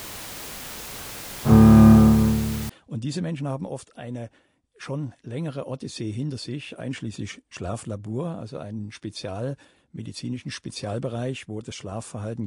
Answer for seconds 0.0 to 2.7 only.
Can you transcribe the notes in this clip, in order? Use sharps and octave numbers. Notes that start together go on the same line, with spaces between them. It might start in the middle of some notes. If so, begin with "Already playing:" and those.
D2 A2